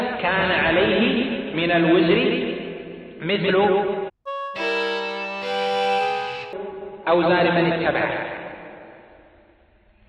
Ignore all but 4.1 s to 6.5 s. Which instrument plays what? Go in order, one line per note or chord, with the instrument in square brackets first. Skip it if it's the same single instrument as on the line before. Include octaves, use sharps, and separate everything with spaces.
[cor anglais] C#5
[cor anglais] G3 [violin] E4 A#4 [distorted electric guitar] A4
[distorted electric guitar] C4 E4 [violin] B4 G5
[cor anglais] G#4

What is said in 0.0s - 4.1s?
كان عليه من الوزر مثل